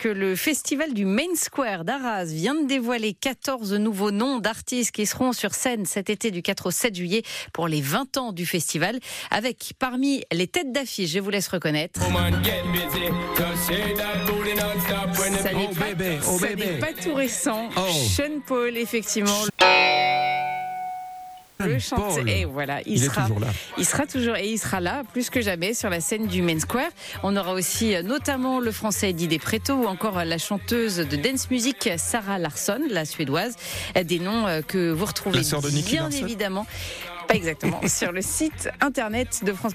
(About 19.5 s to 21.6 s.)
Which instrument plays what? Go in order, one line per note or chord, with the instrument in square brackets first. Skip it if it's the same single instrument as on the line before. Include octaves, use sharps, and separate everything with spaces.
[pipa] F#3 B3 A#4 [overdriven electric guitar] F#5 A5